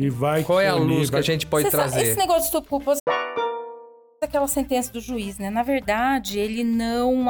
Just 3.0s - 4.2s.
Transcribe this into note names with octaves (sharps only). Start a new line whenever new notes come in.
B4 D5 E5 F#5 A#5 C#6
A#4 D6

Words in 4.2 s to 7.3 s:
é aquela sentença do juiz, né? Na verdade, ele não